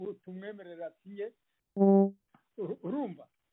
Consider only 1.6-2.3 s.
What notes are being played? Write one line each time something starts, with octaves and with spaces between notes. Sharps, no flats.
G3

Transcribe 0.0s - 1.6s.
tumwemerere asinye.